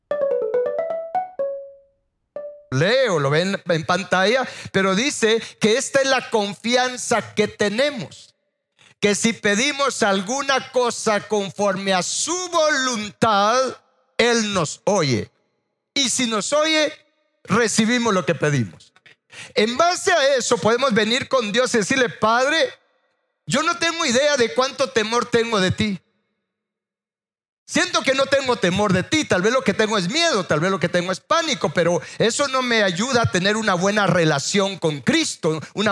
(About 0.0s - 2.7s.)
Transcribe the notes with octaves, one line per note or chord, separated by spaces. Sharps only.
D5
C#5
B4
A4
B4
D5
E5
E5
F#5
C#5
D5